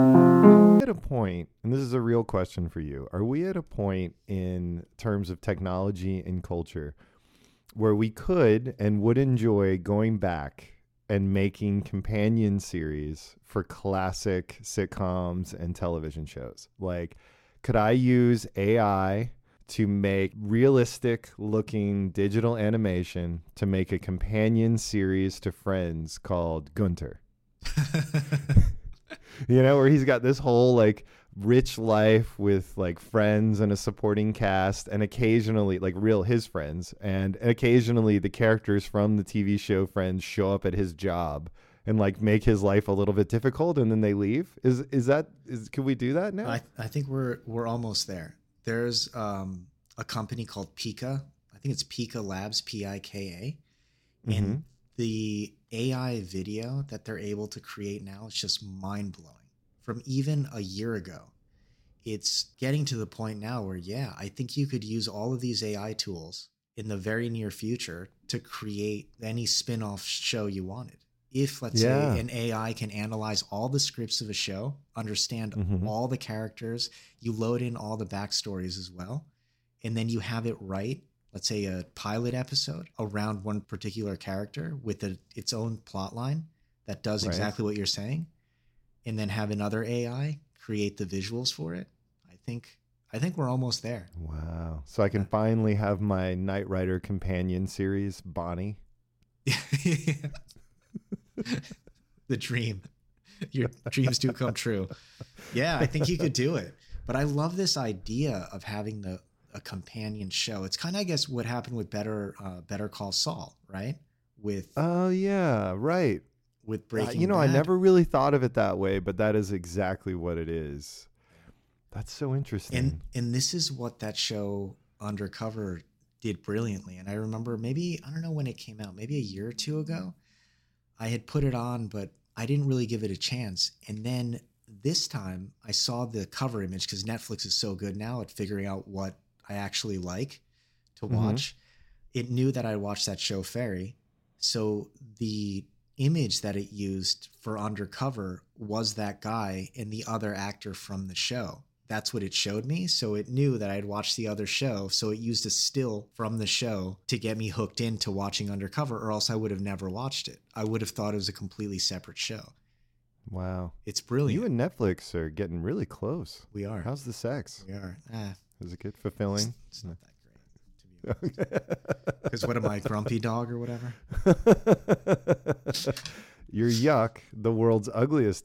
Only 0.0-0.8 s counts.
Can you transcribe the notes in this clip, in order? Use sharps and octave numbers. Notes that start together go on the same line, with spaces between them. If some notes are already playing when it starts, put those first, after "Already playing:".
Already playing: C3
F3
G#3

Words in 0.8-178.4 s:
at a point, and this is a real question for you, are we at a point in terms of technology and culture where we could and would enjoy going back and making companion series for classic sitcoms and television shows? Like, could I use AI to make realistic looking digital animation to make a companion series to Friends called Gunter? you know, where he's got this whole like rich life with like friends and a supporting cast, and occasionally like real his friends, and occasionally the characters from the TV show Friends show up at his job and like make his life a little bit difficult, and then they leave. Is is that is can we do that now? I, I think we're we're almost there. There's um, a company called Pika. I think it's Pika Labs, P I K A, and the AI video that they're able to create now is just mind blowing. From even a year ago, it's getting to the point now where yeah, I think you could use all of these AI tools in the very near future to create any spin-off show you wanted. If let's Yeah. say an AI can analyze all the scripts of a show, understand Mhm. all the characters, you load in all the backstories as well, and then you have it write, let's say a pilot episode around one particular character with a, its own plot line that does Right. exactly what you're saying, and then have another AI create the visuals for it. I think I think we're almost there. Wow! So I can finally have my Knight Rider companion series, Bonnie. the dream. Your dreams do come true. Yeah, I think you could do it. But I love this idea of having the a companion show. It's kind of, I guess, what happened with Better uh, Better Call Saul, right? With Oh yeah, right. with Uh, Breaking. you know, I never really thought of it that way, but that is exactly what it is. That's so interesting. and and this is what that show Undercover did brilliantly. And I remember maybe I don't know when it came out, maybe a year or two ago. I had put it on, but I didn't really give it a chance. And then this time I saw the cover image because Netflix is so good now at figuring out what I actually like to Mhm. watch. It knew that I watched that show Ferry. So the image that it used for undercover was that guy and the other actor from the show. That's what it showed me. So it knew that I'd watched the other show. So it used a still from the show to get me hooked into watching Undercover, or else I would have never watched it. I would have thought it was a completely separate show. Wow. It's brilliant. You and Netflix are getting really close. we are. How's the sex? we are. Ah, Is it good? it's, Fulfilling? it's not that great, to be honest. Because what am I, grumpy dog or whatever? You're Yuck, the world's ugliest